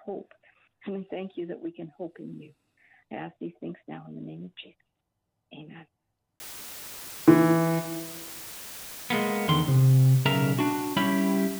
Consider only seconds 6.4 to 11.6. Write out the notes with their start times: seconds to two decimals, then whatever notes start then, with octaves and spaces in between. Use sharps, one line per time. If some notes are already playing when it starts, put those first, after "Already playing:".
7.28 E3
9.10 G#3 A#3 B3
9.48 E2 D3 D#3 C6
9.68 C3
10.26 B1 C#3 A#4 E5 A#5
10.59 D4 F#4
10.97 G3 C#4 E4 G4 B5